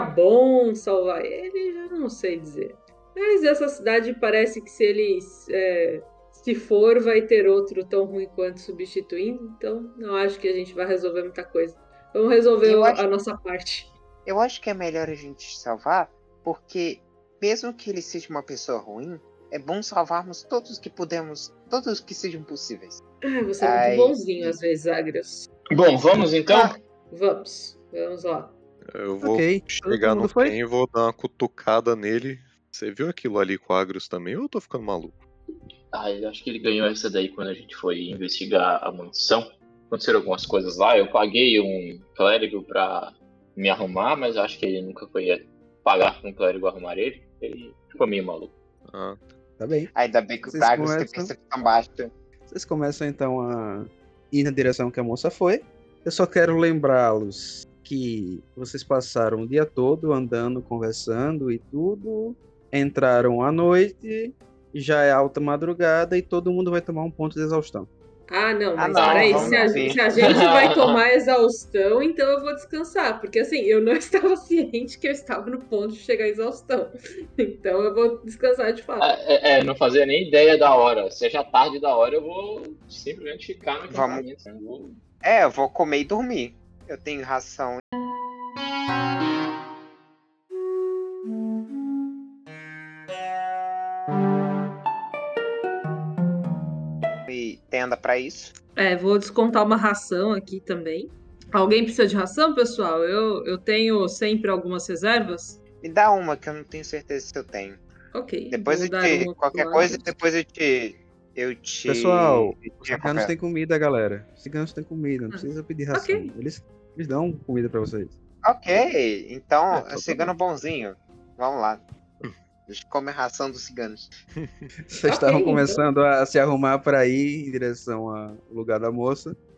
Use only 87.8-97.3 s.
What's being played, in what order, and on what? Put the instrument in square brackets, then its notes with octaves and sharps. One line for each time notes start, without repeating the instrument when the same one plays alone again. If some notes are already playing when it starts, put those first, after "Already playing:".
[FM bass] B3 [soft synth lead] B5
[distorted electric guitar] C#4
[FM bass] B2 [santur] F#3 C4 B4
[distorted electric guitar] D#3 [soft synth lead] D#4
[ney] F#4
A3
C#4
[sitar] D#3
F#3
[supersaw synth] D3 G3
[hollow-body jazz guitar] A5
D5
A#4
F#4
D#3
F3
D#2
E5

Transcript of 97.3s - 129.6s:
e tenda pra isso. É, vou descontar uma ração aqui também. Alguém precisa de ração, pessoal? Eu, eu tenho sempre algumas reservas. Me dá uma que eu não tenho certeza se eu tenho. Ok. Depois vou eu dar te. uma Qualquer coisa, depois eu te. Eu te. Pessoal, Os ciganos têm comida, galera. Os ciganos têm comida, não precisa pedir ração. Ok. Eles, eles dão comida pra vocês. Ok, então, É, tá cigano bonzinho. Vamos lá. A gente come a ração dos ciganos. Vocês Ok, estavam então. começando a se arrumar para ir em direção ao lugar da moça.